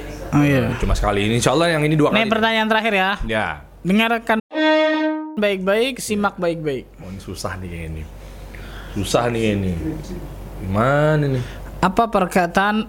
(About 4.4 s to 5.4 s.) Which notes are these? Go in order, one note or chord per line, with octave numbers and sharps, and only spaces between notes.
D#4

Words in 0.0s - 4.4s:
Oh iya. cuma sekali. Ini insya Allah yang ini dua Ini kali. pertanyaan terakhir ya. Ya. Dengarkan